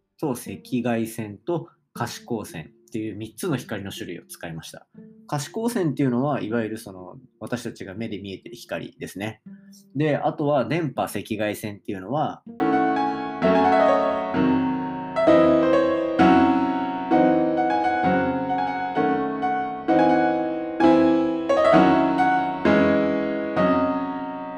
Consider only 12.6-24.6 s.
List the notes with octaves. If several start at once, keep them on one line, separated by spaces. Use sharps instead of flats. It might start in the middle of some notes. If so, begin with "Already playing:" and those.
Already playing: D#3 A3 C#4 E4 F#5
F#5
G#5
F#3 A3 C#4 E5
G#5
F#5
E5
D#5
C#5
C3 D#3 F#3
E5
E3 C4 E4 D#5
C5
C#5
C3 F#3 C#4 E4 F#5
E3 C4 D#4 F#5
F#5
G#5
F#5
C#3 F#3 C4 F#5
F#5
G#5
F#5
D#3 A3 C#4 F#5
F#5
E3 C4 D#4 F#5
G#5
F#5
E3 C4 E4 G#5
C#5
D#5
E5
D#3 F#3 C#4 E4 F#5
F#5
E3 G#3 C#4 E4
C3 F#3 C#4 D#5